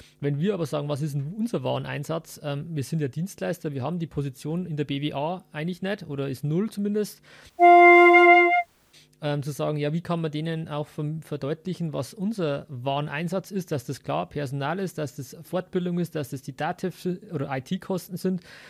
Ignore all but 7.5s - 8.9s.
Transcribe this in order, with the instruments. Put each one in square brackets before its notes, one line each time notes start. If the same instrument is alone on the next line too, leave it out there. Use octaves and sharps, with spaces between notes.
[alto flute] F4 [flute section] F5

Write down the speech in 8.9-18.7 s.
ähm, zu sagen, ja, wie kann man denen auch verdeutlichen, was unser Wareneinsatz ist, dass das klar Personal ist, dass das Fortbildung ist, dass das die Dativ oder IT-Kosten sind.